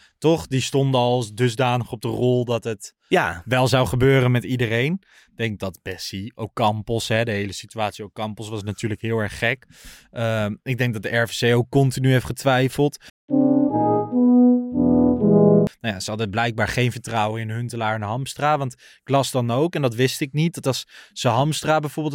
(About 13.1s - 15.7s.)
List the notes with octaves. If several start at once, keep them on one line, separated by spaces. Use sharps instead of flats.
C#3 C4 D4
A1 A#2 D#4 G#4
B3
B1 E2 E3 B3 D4
A#2 E3 G3 G#3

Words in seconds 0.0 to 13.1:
toch? Die stonden al dusdanig op de rol dat het Ja, wel zou gebeuren met iedereen. Ik denk dat Bessie, Ocampos, hè, de hele situatie Ocampos was natuurlijk heel erg gek. Ehm, ik denk dat de RVC ook continu heeft getwijfeld.